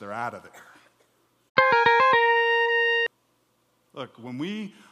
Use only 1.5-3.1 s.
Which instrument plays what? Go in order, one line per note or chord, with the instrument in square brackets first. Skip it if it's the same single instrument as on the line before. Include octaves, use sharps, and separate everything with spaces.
[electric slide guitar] C5 [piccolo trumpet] G#5
[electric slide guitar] A#4
A#4
C5
[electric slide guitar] A#4 [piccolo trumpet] A#5
[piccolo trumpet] A#5